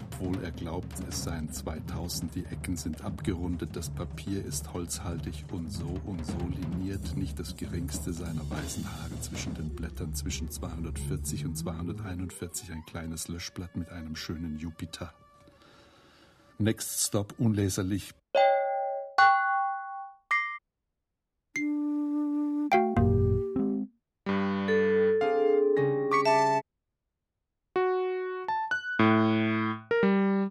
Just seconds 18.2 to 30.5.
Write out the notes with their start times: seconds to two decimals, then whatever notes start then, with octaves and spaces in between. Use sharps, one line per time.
18.35 C#5 D#5 G5
19.18 G5 C#6 F#6
20.31 D6 A#6 C7
21.56 D4 C7
22.72 A3 F#4 F5 G5
22.97 G#1 F#2 A#2 A#3 G4
23.56 G#3 C4
24.26 G2 G3
24.68 A4
25.21 C4 D4 G#4 F5
25.77 C#3 G3 C#4 A#6
26.12 C#6 D6 B6 C#7
26.26 E5 A5
27.76 F#4
28.48 A5
28.71 F#6
28.99 A2
29.91 A#4
30.03 G3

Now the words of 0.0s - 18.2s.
obwohl er glaubt, es seien 2000. Die Ecken sind abgerundet, das Papier ist holzhaltig und so und so liniert, nicht das geringste seiner weißen Haare zwischen den Blättern, zwischen 240 und 241 ein kleines Löschblatt mit einem schönen Jupiter. Next Stop unleserlich